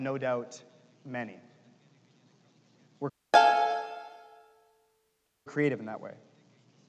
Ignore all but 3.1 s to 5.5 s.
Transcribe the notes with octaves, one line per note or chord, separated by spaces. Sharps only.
A4 F5 G#5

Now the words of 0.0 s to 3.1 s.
no doubt many. We're